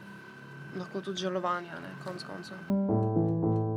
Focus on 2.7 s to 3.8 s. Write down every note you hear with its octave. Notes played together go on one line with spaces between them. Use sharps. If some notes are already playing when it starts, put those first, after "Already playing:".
Already playing: G3
A2
E3
A2